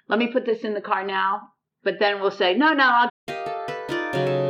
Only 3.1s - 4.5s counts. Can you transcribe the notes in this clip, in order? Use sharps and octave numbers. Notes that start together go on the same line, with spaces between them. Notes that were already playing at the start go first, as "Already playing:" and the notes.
G4 A#4 D#5 F5
A4
A4 B4
D#4 F4 D5
C#3 F#3
A4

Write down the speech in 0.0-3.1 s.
let me put this in the car now. But then we'll say, no, no, I'll